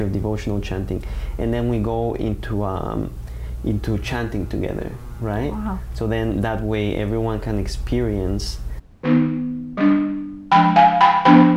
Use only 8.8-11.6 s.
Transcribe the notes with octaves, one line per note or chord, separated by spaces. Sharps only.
D#3 B3 D#4
G3 D4
F3 G#3 D4 G5 B5
F5 G#5
G5 B5
F3 B3 D4 G5 B5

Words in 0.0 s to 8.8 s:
of devotional chanting and then we go into um, into chanting together right Wow. so then that way everyone can experience